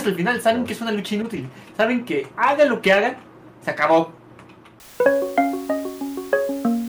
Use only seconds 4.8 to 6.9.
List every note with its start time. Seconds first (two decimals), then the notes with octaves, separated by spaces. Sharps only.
5.00 B4
5.05 C#4 C#5
5.22 F#4
5.38 C#4 F5
5.53 F#4
5.69 C#4 D#5
5.85 F#4
6.01 C#4
6.17 F#4
6.33 G#4 C#5
6.49 C#4
6.65 A#3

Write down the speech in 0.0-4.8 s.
hasta el final. Saben que es una lucha inútil. Saben que hagan lo que hagan, se acabó.